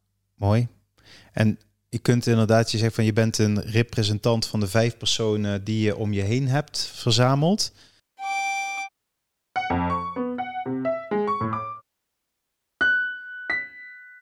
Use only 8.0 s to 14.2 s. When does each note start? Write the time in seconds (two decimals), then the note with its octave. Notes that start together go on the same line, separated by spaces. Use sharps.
8.20 G5 D6
9.56 F#5
9.70 F2
9.90 C#6
10.16 B3
10.38 F#5
10.66 C3
10.85 E5
11.11 G#3
11.27 C#6
11.41 A2
11.53 D6
12.81 F#6
13.50 B6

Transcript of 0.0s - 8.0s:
mooi. En je kunt inderdaad, je zegt van je bent een representant van de vijf personen die je om je heen hebt verzameld.